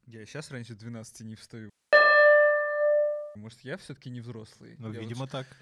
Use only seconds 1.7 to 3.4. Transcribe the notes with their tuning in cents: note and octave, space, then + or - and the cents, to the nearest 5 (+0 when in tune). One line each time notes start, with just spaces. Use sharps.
D5 +15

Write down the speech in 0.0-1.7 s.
Я сейчас раньше 12 не встаю.